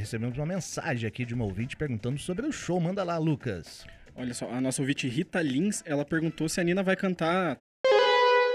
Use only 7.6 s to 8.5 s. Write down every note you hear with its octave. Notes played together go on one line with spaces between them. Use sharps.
C5
G#4
B4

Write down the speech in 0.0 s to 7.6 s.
Recebemos uma mensagem aqui de uma ouvinte perguntando sobre o show. Manda lá, Lucas. Olha só, a nossa ouvinte Rita Lins, ela perguntou se a Nina vai cantar,